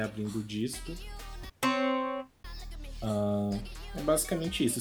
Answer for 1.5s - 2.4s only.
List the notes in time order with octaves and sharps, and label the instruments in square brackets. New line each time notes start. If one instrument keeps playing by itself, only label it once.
[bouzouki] C4 C#5